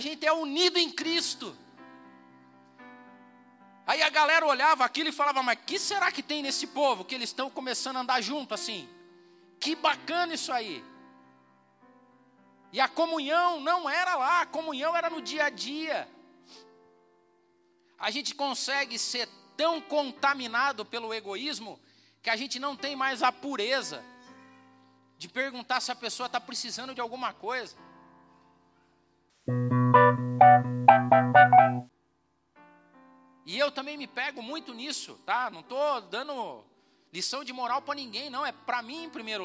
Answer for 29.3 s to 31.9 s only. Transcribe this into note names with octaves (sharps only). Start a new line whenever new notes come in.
B2
B2
B2 B4 D5
B2
B2 D5 F#5
B2
B2 E5 G5
B2 E5 G5
B2 D5 F#5
F#5
B2 E5 G5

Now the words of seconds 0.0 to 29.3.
gente é unido em Cristo. Aí a galera olhava aquilo e falava: Mas que será que tem nesse povo que eles estão começando a andar junto assim? Que bacana isso aí. E a comunhão não era lá, a comunhão era no dia a dia a gente consegue ser tão contaminado pelo egoísmo que a gente não tem mais a pureza de perguntar se a pessoa está precisando de alguma coisa.